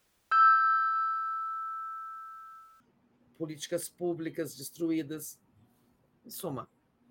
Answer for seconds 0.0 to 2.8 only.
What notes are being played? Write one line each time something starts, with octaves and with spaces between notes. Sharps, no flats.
E6 G6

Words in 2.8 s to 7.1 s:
políticas públicas destruídas, em suma,